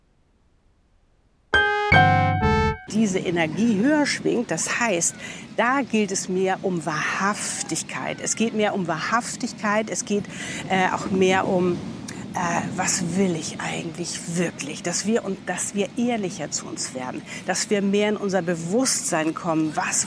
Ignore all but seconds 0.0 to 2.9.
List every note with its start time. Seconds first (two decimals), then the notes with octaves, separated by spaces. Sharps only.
1.54 G#4 G6
1.92 G2 D3 E3 C4 F#5 G6 C#7
2.42 F1 D2 G#3 A4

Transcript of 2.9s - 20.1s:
diese Energie höher schwingt. Das heißt, da gilt es mehr um Wahrhaftigkeit. Es geht mehr um Wahrhaftigkeit. Es geht äh, auch mehr um äh, was will ich eigentlich wirklich? Dass wir und dass wir ehrlicher zu uns werden, dass wir mehr in unser Bewusstsein kommen. Was